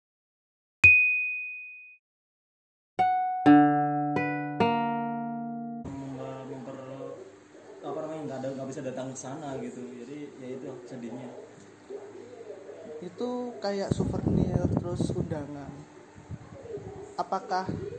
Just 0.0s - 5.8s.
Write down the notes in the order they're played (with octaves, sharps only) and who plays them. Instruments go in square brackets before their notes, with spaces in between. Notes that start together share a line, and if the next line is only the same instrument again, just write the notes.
[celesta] D#7
[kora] F#5
D3
B4
A#3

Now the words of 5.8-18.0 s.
memper, memper apa namanya nggak ada nggak bisa datang ke sana gitu jadi ya itu sedihnya Itu kayak souvenir terus undangan. Apakah